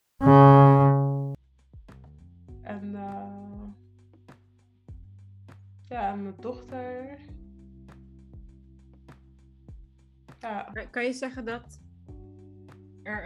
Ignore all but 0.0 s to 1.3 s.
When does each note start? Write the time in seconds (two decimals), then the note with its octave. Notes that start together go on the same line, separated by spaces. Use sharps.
0.23 C#3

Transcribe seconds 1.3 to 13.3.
en. eh, ja, en mijn dochter. Ja. Kan je zeggen dat er